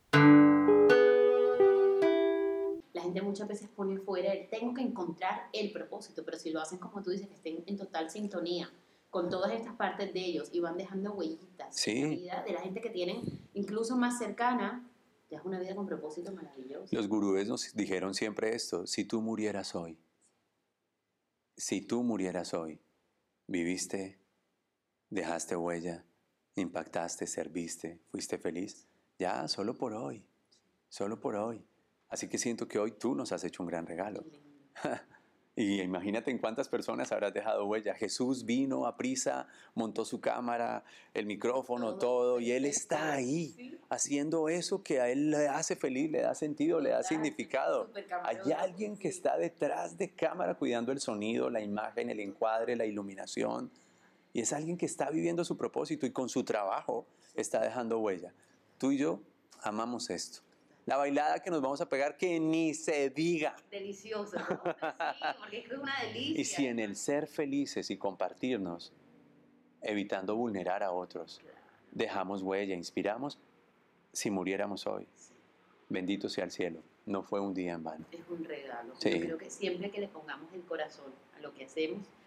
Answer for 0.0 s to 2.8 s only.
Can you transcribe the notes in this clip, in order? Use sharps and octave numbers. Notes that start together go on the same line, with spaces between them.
G2 D3
G#4
B3
G4
E4